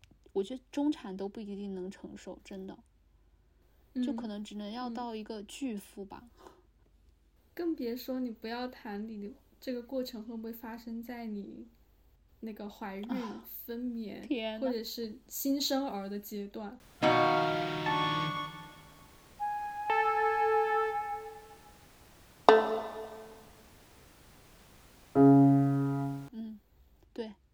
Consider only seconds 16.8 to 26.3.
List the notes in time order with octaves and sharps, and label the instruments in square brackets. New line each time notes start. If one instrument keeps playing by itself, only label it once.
[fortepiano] B2 [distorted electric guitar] D#3 F3 [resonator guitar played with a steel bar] D#4 F#4 [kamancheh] F5
[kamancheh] D4 C#6 [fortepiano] A5
[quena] G#5
[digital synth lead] A4
[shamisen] A3
[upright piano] C#3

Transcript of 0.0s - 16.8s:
我觉得中产都不一定能承受，真的，就可能只能要到一个巨富吧。更别说你不要谈你的这个过程会不会发生在你那个怀孕、啊分娩，天或者是新生儿的阶段。